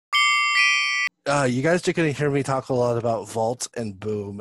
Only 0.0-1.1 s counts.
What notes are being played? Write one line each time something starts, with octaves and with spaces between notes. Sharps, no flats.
D6 C7 C#7 G7
B6 D7 D#7